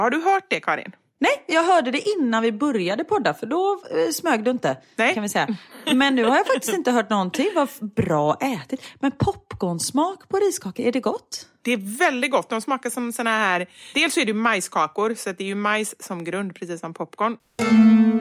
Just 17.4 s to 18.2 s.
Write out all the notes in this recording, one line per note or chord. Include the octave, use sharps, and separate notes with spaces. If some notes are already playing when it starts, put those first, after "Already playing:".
A3 A#3